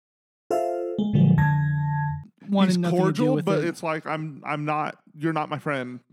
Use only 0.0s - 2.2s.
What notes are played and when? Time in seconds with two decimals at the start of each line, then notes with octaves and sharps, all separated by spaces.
0.50 F4 A4 C5 E5 F5
0.99 G#3
1.13 A#2 D3 F3 F#3 G#3
1.38 F2 D3 A5 G#6 A#6